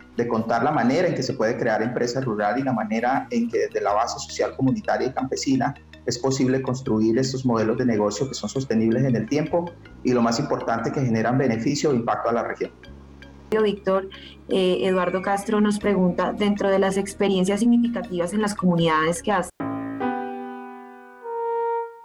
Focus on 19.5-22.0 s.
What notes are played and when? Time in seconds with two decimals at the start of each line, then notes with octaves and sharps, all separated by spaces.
19.60 A1
20.00 B3 G4
21.24 A#4